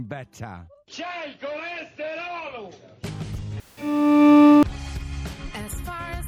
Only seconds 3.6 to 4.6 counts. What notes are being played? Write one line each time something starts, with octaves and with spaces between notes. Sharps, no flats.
D4